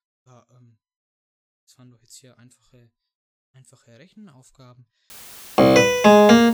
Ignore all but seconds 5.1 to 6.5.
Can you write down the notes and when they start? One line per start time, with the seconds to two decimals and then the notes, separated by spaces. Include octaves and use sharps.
5.58 C2
5.76 B4
6.05 G#3
6.29 A#3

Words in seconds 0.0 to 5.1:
ja, ähm, das waren doch jetzt hier einfache, einfache Rechenaufgaben.